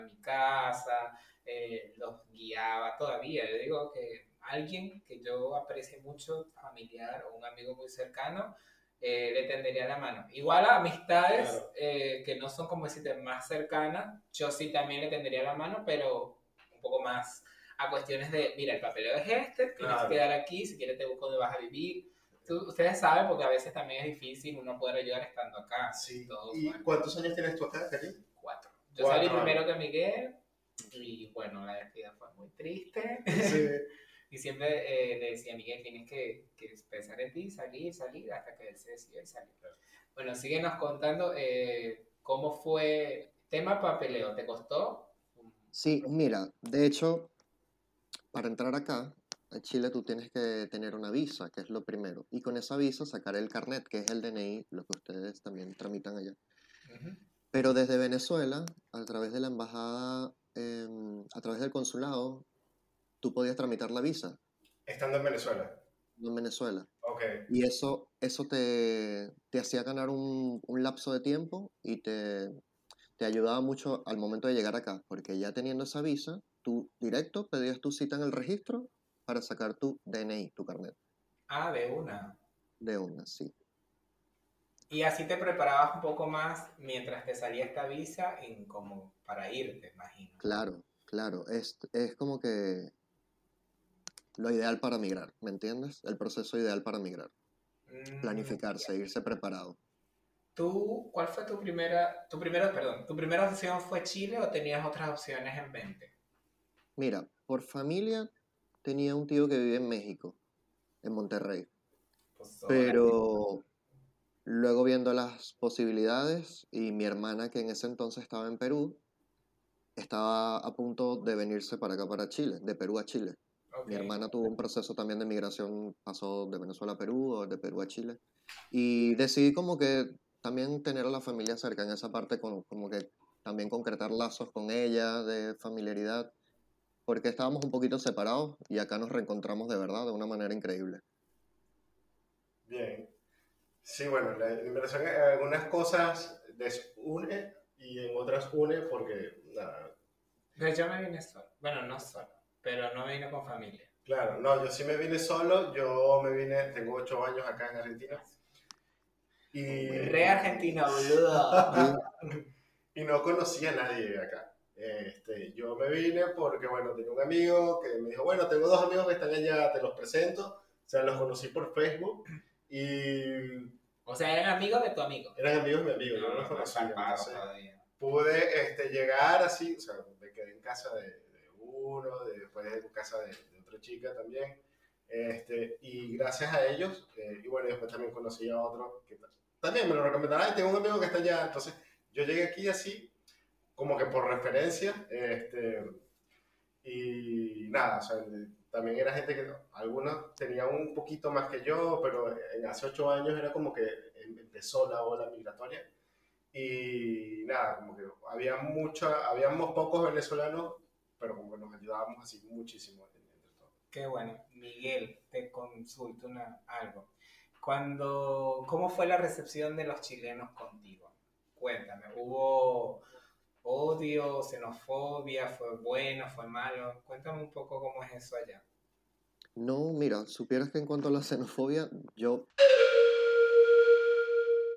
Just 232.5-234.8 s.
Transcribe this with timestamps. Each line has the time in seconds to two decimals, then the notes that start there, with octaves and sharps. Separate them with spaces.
232.59 C#5
232.68 C5
232.78 A#4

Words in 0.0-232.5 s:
a mi casa, eh, los guiaba todavía. Yo digo que alguien que yo aprecie mucho, familiar o un amigo muy cercano, eh, le tendería la mano. Igual a amistades Claro. eh, que no son, como decirte, más cercanas, yo sí también le tendería la mano, pero un poco más a cuestiones de, mira, el papeleo es este, tienes Claro. que quedar aquí, si quieres te busco donde vas a vivir. Tú- ustedes saben, porque a veces también es difícil uno poder ayudar estando acá. Sí. Todo ¿Y bueno, cuántos años tienes tú acá, Karim? cuatro. Yo Cuatro salí primero que Miguel y bueno, la despedida fue muy triste. Sí. Y siempre eh, le decía a Miguel, tienes que, que pensar en ti, salir, salir, hasta que él se decidió y salió. Claro. Bueno, síguenos contando eh, cómo fue tema papeleo. ¿Te costó? Sí, mira, de hecho, para entrar acá, a Chile, tú tienes que tener una visa, que es lo primero. Y con esa visa sacar el carnet, que es el DNI, lo que ustedes también tramitan allá. Pero desde Venezuela, a través de la embajada, em, a través del consulado, tú podías tramitar la visa Estando en Venezuela. en Venezuela. Ok. Y eso, eso te, te hacía ganar un, un lapso de tiempo y te, te ayudaba mucho al momento de llegar acá, porque ya teniendo esa visa, tú directo pedías tu cita en el registro para sacar tu DNI, tu carnet Ah, de una. de una, sí. Y así te preparabas un poco más mientras te salía esta visa en como para irte, imagino. Claro, claro. Es, es como que lo ideal para migrar, ¿me entiendes? El proceso ideal para migrar. Mm, Planificarse, irse preparado. ¿Tú, cuál fue tu primera, tu primera, perdón, tu primera opción fue Chile o tenías otras opciones en mente? Mira, por familia tenía un tío que vive en México, en Monterrey. Pues, Pero luego viendo las posibilidades y mi hermana que en ese entonces estaba en Perú, estaba a punto de venirse para acá, para Chile, de Perú a Chile. Mi hermana tuvo un proceso también de migración, pasó de Venezuela a Perú o de Perú a Chile. Y decidí como que también tener a la familia cerca en esa parte, como, como que también concretar lazos con ella de familiaridad, porque estábamos un poquito separados y acá nos reencontramos de verdad de una manera increíble. Bien. Sí, bueno, la inversión en algunas cosas desune y en otras une porque, nada, Pero yo me vine solo. Bueno, no solo, pero no me vine con familia. claro, no, yo sí me vine solo, yo me vine, tengo ocho años acá en Argentina. Y, Re Argentina, boludo. y no conocía a nadie acá. Este, yo me vine porque, bueno, tenía un amigo que me dijo, bueno, tengo dos amigos que están allá, te los presento. O sea, los conocí por Facebook y O sea, eran amigos de tu amigo. eran amigos de mi amigo, yo no los no, entonces, todavía. pude este, llegar así, o sea, me quedé en casa de, de uno, de- después en casa de, de otra chica también, este, y gracias a ellos, eh, y bueno, después también conocí a otro que ta- también me lo recomendaron, "Ay, tengo un amigo que está allá, entonces yo llegué aquí así, como que por referencia, este, y nada, o sea, también era gente que algunos tenían un poquito más que yo, pero en hace ocho años era como que em- empezó la ola migratoria. Y nada, como que había mucha, habíamos pocos venezolanos, pero como que nos ayudábamos así muchísimo entre todos. Qué bueno. Miguel, te consulto una, algo. Cuando, ¿Cómo fue la recepción de los chilenos contigo? Cuéntame, ¿hubo odio, xenofobia? ¿Fue bueno, fue malo? Cuéntame un poco cómo es eso allá. No, mira, supieras que en cuanto a la xenofobia, yo,